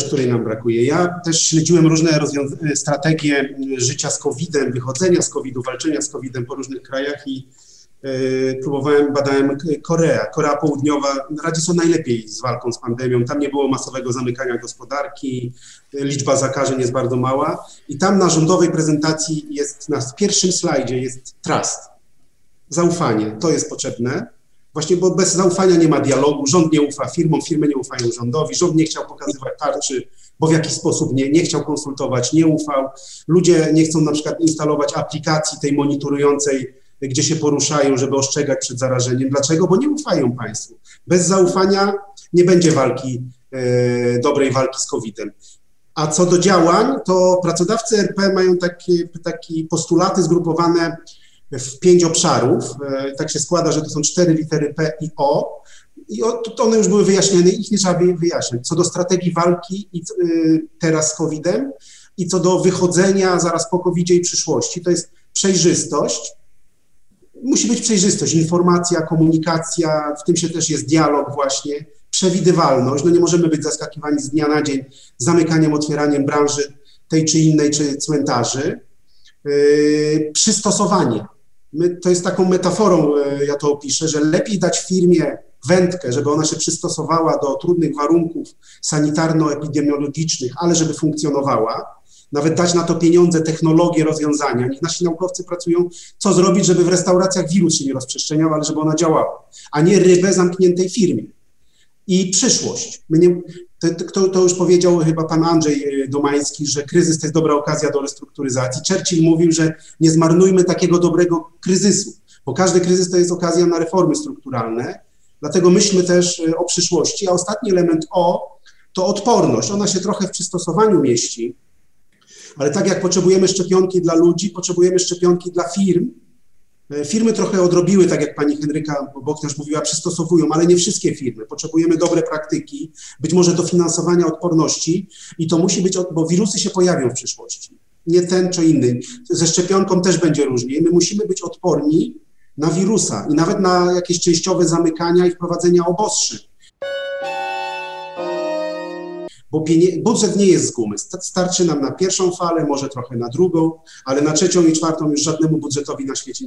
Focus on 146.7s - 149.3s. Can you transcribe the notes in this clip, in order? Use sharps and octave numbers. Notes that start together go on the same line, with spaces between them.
C#5 F#5
E3 F#4 G5 A5
F3 D#4 D#5 A#5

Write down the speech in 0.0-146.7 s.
której nam brakuje. Ja też śledziłem różne strategie życia z COVID-em, wychodzenia z COVID-u, walczenia z COVID-em po różnych krajach i e, próbowałem, badałem Korea. Korea Południowa radzi sobie najlepiej z walką z pandemią. Tam nie było masowego zamykania gospodarki, liczba zakażeń jest bardzo mała i tam na rządowej prezentacji jest, na pierwszym slajdzie jest trust, zaufanie. To jest potrzebne Właśnie, bo bez zaufania nie ma dialogu, rząd nie ufa firmom, firmy nie ufają rządowi, rząd nie chciał pokazywać tarczy, bo w jakiś sposób nie, nie chciał konsultować, nie ufał. Ludzie nie chcą na przykład instalować aplikacji tej monitorującej, gdzie się poruszają, żeby ostrzegać przed zarażeniem. Dlaczego? Bo nie ufają państwu. Bez zaufania nie będzie walki, e, dobrej walki z COVID-em. A co do działań, to pracodawcy RP mają takie, takie postulaty zgrupowane w pięć obszarów. E, tak się składa, że to są cztery litery P i O. I one już były wyjaśnione, ich nie trzeba wyjaśniać. Co do strategii walki i y, teraz z COVID-em i co do wychodzenia zaraz po COVID i przyszłości, to jest przejrzystość. Musi być przejrzystość, informacja, komunikacja, w tym się też jest dialog właśnie, przewidywalność. No nie możemy być zaskakiwani z dnia na dzień zamykaniem, otwieraniem branży tej czy innej, czy cmentarzy. Yy, przystosowanie my, to jest taką metaforą, e, ja to opiszę, że lepiej dać firmie wędkę, żeby ona się przystosowała do trudnych warunków sanitarno-epidemiologicznych, ale żeby funkcjonowała, nawet dać na to pieniądze, technologie, rozwiązania. Niech nasi naukowcy pracują, co zrobić, żeby w restauracjach wirus się nie rozprzestrzeniał, ale żeby ona działała, a nie rybę zamkniętej firmie i przyszłość. Nie, to, to, już powiedział chyba pan Andrzej e, Domański, że kryzys to jest dobra okazja do restrukturyzacji. Churchill mówił, że nie zmarnujmy takiego dobrego kryzysu, bo każdy kryzys to jest okazja na reformy strukturalne. Dlatego myślmy też e, o przyszłości. A ostatni element O to odporność. Ona się trochę w przystosowaniu mieści, ale tak jak potrzebujemy szczepionki dla ludzi, potrzebujemy szczepionki dla firm, E, firmy trochę odrobiły, tak jak pani Henryka Bokniarz mówiła, przystosowują, ale nie wszystkie firmy. Potrzebujemy dobre praktyki, być może dofinansowania odporności i to musi być, bo wirusy się pojawią w przyszłości. Nie ten czy inny. Ze szczepionką też będzie różnie. My musimy być odporni na wirusa i nawet na jakieś częściowe zamykania i wprowadzenia obostrzeń